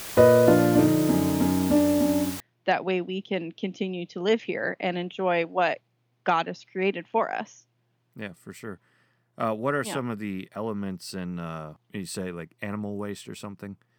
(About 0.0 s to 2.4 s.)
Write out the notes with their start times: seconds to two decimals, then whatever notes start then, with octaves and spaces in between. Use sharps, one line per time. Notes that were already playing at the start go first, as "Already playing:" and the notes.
0.17 A#2 B4 D#5
0.47 F3 D4 F4
0.75 D4
0.78 D3 D#4
1.09 F#2
1.40 F#2
1.70 F#2 D4
2.00 F#2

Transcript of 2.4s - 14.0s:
That way we can continue to live here and enjoy what God has created for us. Yeah, for sure. Uh, what are Yeah. some of the elements in, uh, you say, like animal waste or something?